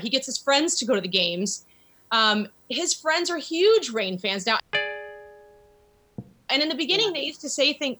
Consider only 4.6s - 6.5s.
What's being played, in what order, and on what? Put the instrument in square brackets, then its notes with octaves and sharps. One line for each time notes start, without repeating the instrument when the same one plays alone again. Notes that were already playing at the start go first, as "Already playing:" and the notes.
[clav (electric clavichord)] G#4 D5